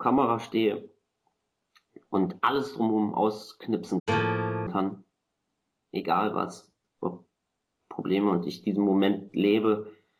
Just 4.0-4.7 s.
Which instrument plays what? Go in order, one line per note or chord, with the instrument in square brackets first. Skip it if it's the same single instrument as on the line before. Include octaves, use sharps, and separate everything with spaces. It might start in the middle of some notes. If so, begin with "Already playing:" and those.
[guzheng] A2 F3 A#3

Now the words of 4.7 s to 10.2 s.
kann, egal was, Probleme und ich diesen Moment lebe,